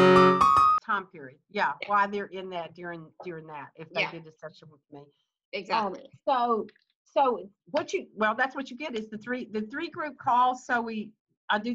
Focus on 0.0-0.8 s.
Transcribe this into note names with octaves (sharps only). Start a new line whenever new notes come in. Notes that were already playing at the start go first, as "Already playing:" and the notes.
Already playing: C#3 F#3
D6 E6
C#6 D#6
D#6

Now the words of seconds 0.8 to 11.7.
time period. Yeah, yeah. while they're in that during during that, if they yeah. did a session with me. Exactly. Um, so so what you well that's what you get is the three the three group calls. So we I do